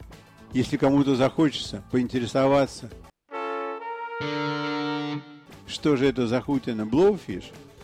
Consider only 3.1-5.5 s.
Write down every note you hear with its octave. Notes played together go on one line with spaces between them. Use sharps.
C#4 F4 A4
A#4
D3